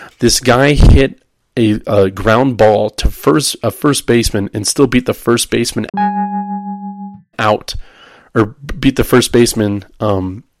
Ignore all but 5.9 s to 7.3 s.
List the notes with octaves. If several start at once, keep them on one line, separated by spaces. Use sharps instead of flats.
G3 G#5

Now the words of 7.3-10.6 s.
out or beat the first baseman um,